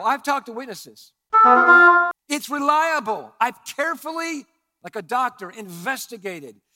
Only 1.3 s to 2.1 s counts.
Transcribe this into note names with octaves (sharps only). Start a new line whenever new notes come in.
A4
B3
F4
F4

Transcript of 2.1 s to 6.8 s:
It's reliable. I've carefully, like a doctor, investigated